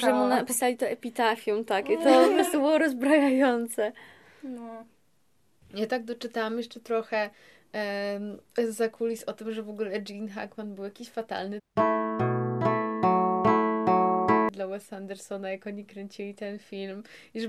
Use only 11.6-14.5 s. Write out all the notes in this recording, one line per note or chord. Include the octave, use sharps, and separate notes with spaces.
A3 E4
B2
A3 E4
F#3
A3 E4
F#3
A3 E4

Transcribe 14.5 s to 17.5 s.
dla Wes Andersona, jak oni kręcili ten film i że